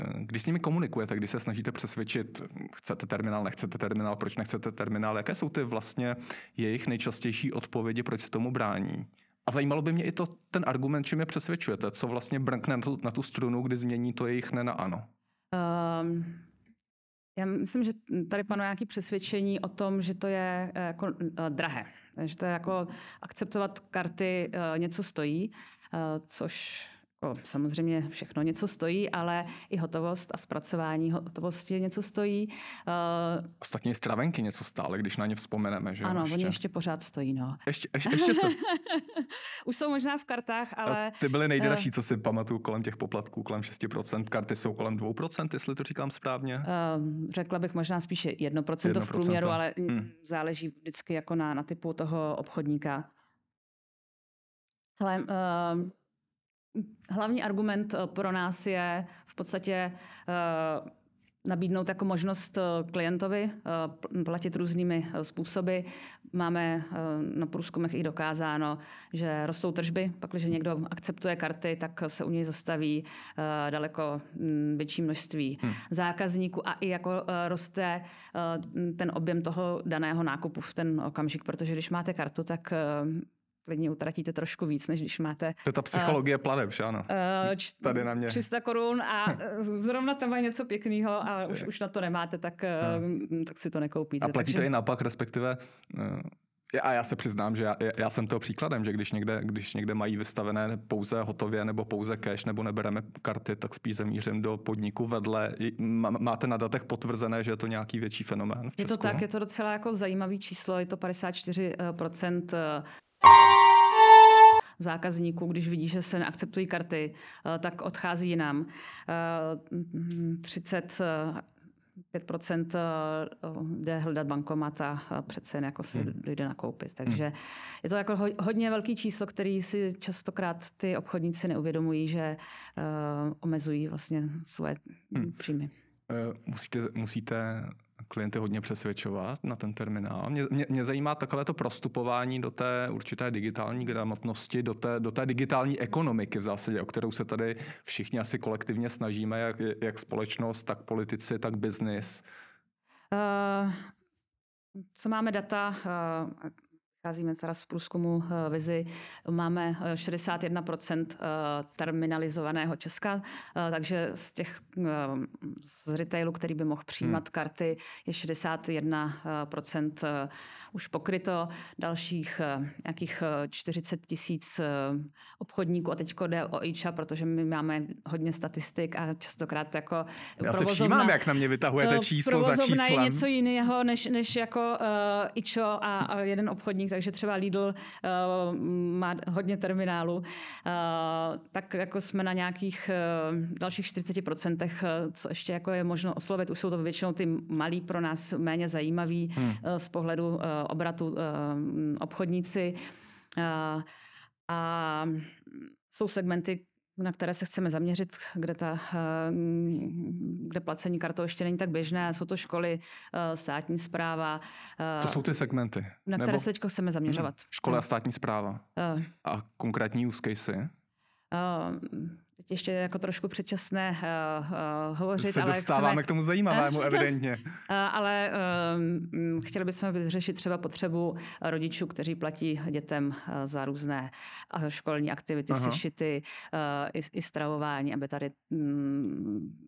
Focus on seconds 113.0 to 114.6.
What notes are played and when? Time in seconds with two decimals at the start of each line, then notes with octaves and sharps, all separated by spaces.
113.24 G4 A#5 C6 C#6
113.93 A4 A5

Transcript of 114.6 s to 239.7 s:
zákazníků, když vidí, že se neakceptují karty, eh, tak odchází jinam. 30 eh, 5% eh, jde hledat bankomat a přece jen jako si hmm. dojde nakoupit. Takže hmm. je to jako hodně velký číslo, který si častokrát ty obchodníci neuvědomují, že uh, omezují vlastně svoje hmm. příjmy. Uh, musíte, musíte klienty hodně přesvědčovat na ten terminál. Mě, mě, mě zajímá takové to prostupování do té určité digitální gramotnosti, do té, do té digitální ekonomiky v zásadě, o kterou se tady všichni asi kolektivně snažíme, jak, jak společnost, tak politici, tak biznis. Uh, co máme data, uh, Cházíme teda z průzkumu eh, Vizi. Máme 61% eh, eh, terminalizovaného Česka, takže z těch z retailu, který by mohl přijímat hmm. karty, je 61% už pokryto. Dalších nějakých 40 tisíc obchodníků a teď jde o IČA, protože my máme hodně statistik a častokrát jako Já se všímám, jak na mě vytahujete číslo za číslem. je něco jiného, než, než jako uh, IČO a, a jeden obchodník takže třeba Lidl uh, má hodně terminálů, uh, tak jako jsme na nějakých uh, dalších 40%, uh, co ještě jako je možno oslovit. Už jsou to většinou ty malí pro nás méně zajímaví hmm. z pohledu obratu obchodníci. A jsou segmenty, na které se chceme zaměřit, kde, ta, eh, kde placení kartou ještě není tak běžné. Jsou to školy, eh, státní zpráva. To jsou ty segmenty. Na které Nebo... se teď chceme zaměřovat. Školy a státní zpráva. Uh. A konkrétní use case? Teď ještě jako trošku předčasné uh, uh, hovořit. Se ale dostáváme chceme... k tomu zajímavému, evidentně. Uh, ale uh, chtěli bychom vyřešit třeba potřebu rodičů, kteří platí dětem za různé školní aktivity, Aha. sešity, uh, i, i stravování, aby tady um,